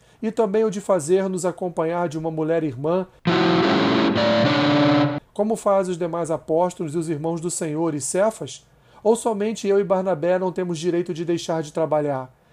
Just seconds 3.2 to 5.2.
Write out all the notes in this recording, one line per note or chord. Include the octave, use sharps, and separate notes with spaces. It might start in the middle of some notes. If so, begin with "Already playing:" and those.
F3 E4 F#4
G3 A3 C#4 E4 F4 G4
A2 D5
C#3 D4 C#5 D5